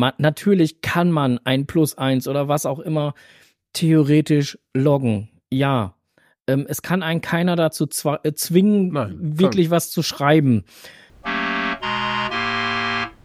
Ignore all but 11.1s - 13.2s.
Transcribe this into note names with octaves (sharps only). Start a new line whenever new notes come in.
F#3 A3 A#3 C#4 G4
B2 G#3 A#5 C6
A2 A#3 G4 G#5 C6